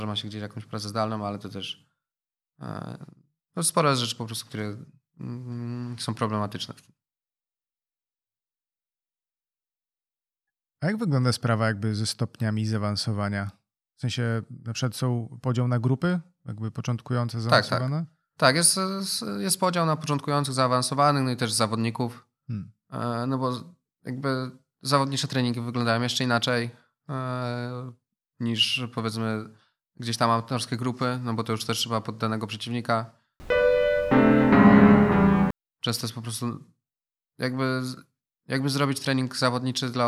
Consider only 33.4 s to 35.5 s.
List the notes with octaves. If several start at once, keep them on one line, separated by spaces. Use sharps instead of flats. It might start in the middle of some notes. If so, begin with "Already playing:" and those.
B4 D5
C3 A3 C4 D4
A#1 G2 C#3 G3 G#3
E2 G3